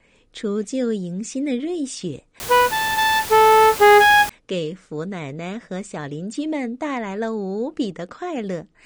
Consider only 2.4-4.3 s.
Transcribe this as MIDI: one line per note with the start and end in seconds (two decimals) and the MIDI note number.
2.50 2.66 71
2.72 2.94 81
2.97 3.19 81
3.31 3.69 69
3.81 3.97 68
4.00 4.21 80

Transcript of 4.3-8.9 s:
给福奶奶和小邻居们带来了无比的快乐，